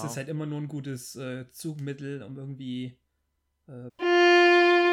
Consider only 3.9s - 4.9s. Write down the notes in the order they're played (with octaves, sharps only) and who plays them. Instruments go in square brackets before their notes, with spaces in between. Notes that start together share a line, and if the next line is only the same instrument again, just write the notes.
[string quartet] F4